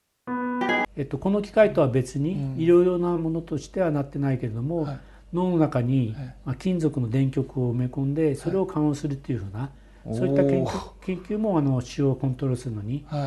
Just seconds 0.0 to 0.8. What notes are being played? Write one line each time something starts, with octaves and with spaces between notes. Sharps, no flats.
B3
G4
D#4 G#4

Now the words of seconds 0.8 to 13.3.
っと、この機械とは別にいろいろなものとしてはなってないけれども、はい、脳の中に、まあ、金属の電極を埋め込んでそれを緩和するっていうふうな、そういった研究研究もあの使用をコントロールするのに